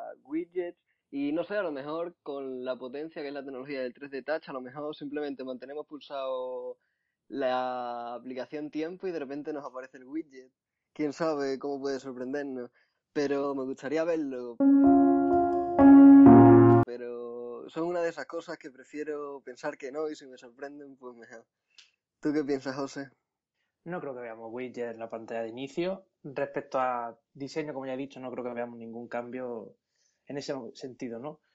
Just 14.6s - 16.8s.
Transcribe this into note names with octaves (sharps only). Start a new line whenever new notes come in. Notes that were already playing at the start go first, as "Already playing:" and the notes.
Already playing: C#4
F4
F4
C#4
A#2